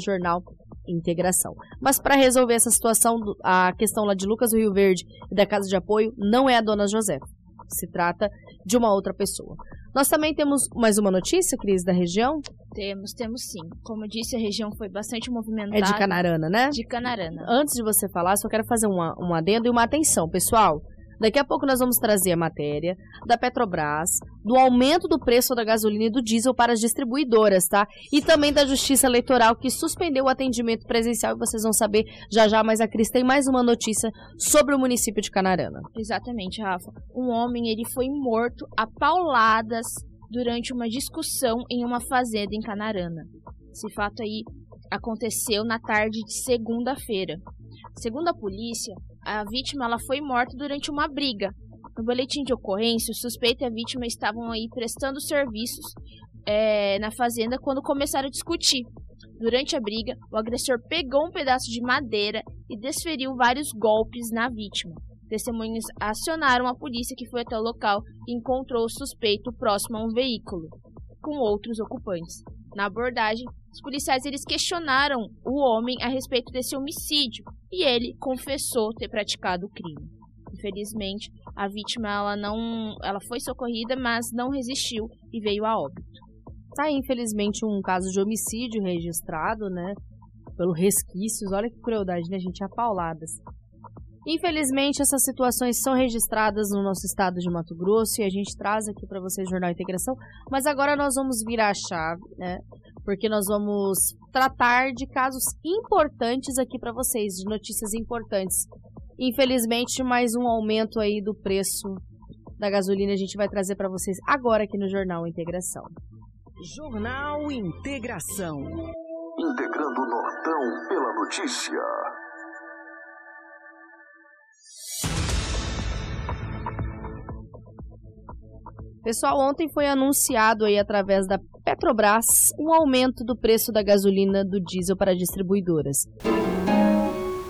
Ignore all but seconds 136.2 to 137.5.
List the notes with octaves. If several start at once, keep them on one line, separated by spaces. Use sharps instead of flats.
G3 E4 F4 G#4 A4
E2 F#3 G4
G#3 C4 D#4 C#5 D#5 G#5
F#4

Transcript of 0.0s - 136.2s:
Jornal Integração. Mas para resolver essa situação, a questão lá de Lucas do Rio Verde e da Casa de Apoio não é a Dona Josefa se trata de uma outra pessoa. Nós também temos mais uma notícia, Cris, da região? Temos, temos sim. Como eu disse, a região foi bastante movimentada. É de Canarana, né? De Canarana. Antes de você falar, só quero fazer um adendo e uma atenção, pessoal. Daqui a pouco nós vamos trazer a matéria da Petrobras, do aumento do preço da gasolina e do diesel para as distribuidoras, tá? E também da Justiça Eleitoral, que suspendeu o atendimento presencial, e vocês vão saber já já, mas a Cris tem mais uma notícia sobre o município de Canarana. Exatamente, Rafa. Um homem, ele foi morto a pauladas durante uma discussão em uma fazenda em Canarana. Esse fato aí aconteceu na tarde de segunda-feira. Segundo a polícia, a vítima ela foi morta durante uma briga. No boletim de ocorrência, o suspeito e a vítima estavam aí prestando serviços é, na fazenda quando começaram a discutir. Durante a briga, o agressor pegou um pedaço de madeira e desferiu vários golpes na vítima. Testemunhas acionaram a polícia que foi até o local e encontrou o suspeito próximo a um veículo, com outros ocupantes. Na abordagem, os policiais eles questionaram o homem a respeito desse homicídio e ele confessou ter praticado o crime. Infelizmente, a vítima ela não, ela foi socorrida, mas não resistiu e veio a óbito. Tá, infelizmente, um caso de homicídio registrado, né? Pelo resquícios. Olha que crueldade, né, gente? Apauladas. Infelizmente, essas situações são registradas no nosso estado de Mato Grosso e a gente traz aqui para vocês o Jornal Integração. Mas agora nós vamos virar a chave, né? Porque nós vamos tratar de casos importantes aqui para vocês, de notícias importantes. Infelizmente, mais um aumento aí do preço da gasolina a gente vai trazer para vocês agora aqui no Jornal Integração. Jornal Integração. Integrando o Nortão pela notícia. Pessoal, ontem foi anunciado aí através da Petrobras um aumento do preço da gasolina do diesel para distribuidoras.